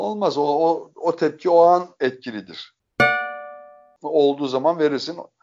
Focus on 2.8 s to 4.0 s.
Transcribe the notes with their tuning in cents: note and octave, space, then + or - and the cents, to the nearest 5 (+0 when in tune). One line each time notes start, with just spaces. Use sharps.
D5 +0 F#5 -25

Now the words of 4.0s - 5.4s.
Olduğu zaman verirsin.